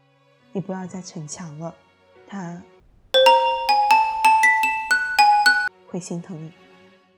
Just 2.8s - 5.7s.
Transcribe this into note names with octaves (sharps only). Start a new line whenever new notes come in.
C5
A#5
G#5
A5
A5
B6
E7
F#6
G#5
F#6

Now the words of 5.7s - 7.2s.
会心疼你。